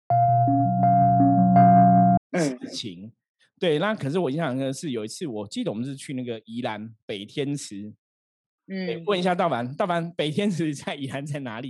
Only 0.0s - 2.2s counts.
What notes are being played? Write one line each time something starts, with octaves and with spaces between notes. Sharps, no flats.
B2 F5
B2
C#4
F#3
B2 F5
B2
C#4
F#3
B2 F5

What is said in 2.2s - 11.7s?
事情。对，那可是我印象的是有一次，我记得我们是去那个宜兰北天池。嗯，问一下道凡，道凡北天池在宜兰在哪里？